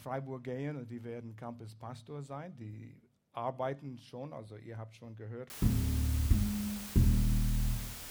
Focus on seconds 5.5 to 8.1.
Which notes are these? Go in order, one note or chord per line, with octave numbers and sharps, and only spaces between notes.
D1 F#2
G#3
D#1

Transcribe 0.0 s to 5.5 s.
Freiburg gehen und die werden Campuspastor sein. Die arbeiten schon, also ihr habt schon gehört